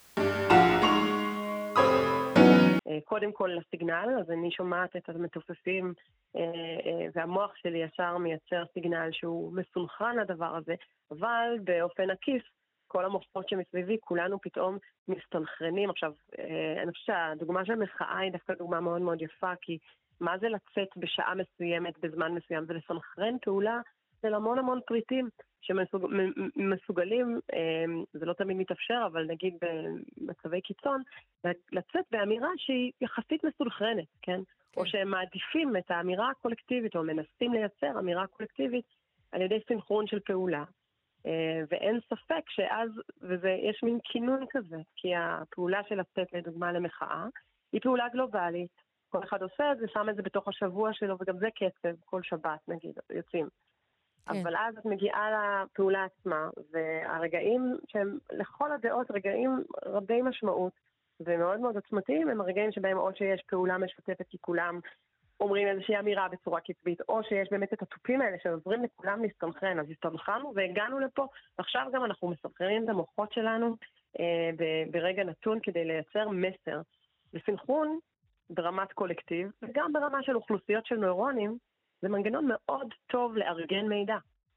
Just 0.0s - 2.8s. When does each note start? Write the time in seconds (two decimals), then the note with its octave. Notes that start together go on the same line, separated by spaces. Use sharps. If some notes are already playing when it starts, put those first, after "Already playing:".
0.17 G2 D4
0.50 A#1 F4 F#5 A#5 E7
0.82 G#3 D#4 C#6 F7
1.76 F1 C4 C#5 B5 D#6
2.36 E3 F#3 B3 C#4 D#4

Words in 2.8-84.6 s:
קודם כל לסיגנל, אז אני שומעת את המתופפים והמוח שלי ישר מייצר סיגנל שהוא מסונכרן לדבר הזה, אבל באופן עקיף כל המוחות שמסביבי, כולנו פתאום מסתנכרנים. עכשיו, אה, אני חושבת שהדוגמה של המחאה היא דווקא דוגמה מאוד מאוד יפה, כי מה זה לצאת בשעה מסוימת, בזמן מסוים, זה לסנכרן פעולה של המון המון פריטים שמסוגלים, אה, זה לא תמיד מתאפשר, אבל נגיד במצבי קיצון, לצאת באמירה שהיא יחסית מסונכרנת, כן? כן. או שהם מעדיפים את האמירה הקולקטיבית, או מנסים לייצר אמירה קולקטיבית על ידי סינכרון של פעולה. אה, ואין ספק שאז, ויש מין כינון כזה, כי הפעולה של לצאת לדוגמה למחאה, היא פעולה גלובלית. כל אחד עושה את זה, שם את זה בתוך השבוע שלו, וגם זה קצב, כל שבת נגיד, יוצאים. כן. אבל אז את מגיעה לפעולה עצמה, והרגעים שהם לכל הדעות רגעים רבי משמעות ומאוד מאוד עוצמתיים, הם הרגעים שבהם או שיש פעולה משותפת כי כולם אומרים איזושהי אמירה בצורה קצבית, או שיש באמת את התופים האלה שעוזרים לכולם להסתנכרן. אז הסתנכרנו והגענו לפה, ועכשיו גם אנחנו מסנכרנים את המוחות שלנו אה, ברגע נתון כדי לייצר מסר. וסנכרון ברמת קולקטיב, וגם ברמה של אוכלוסיות של נוירונים, זה מנגנון מאוד טוב לארגן מידע.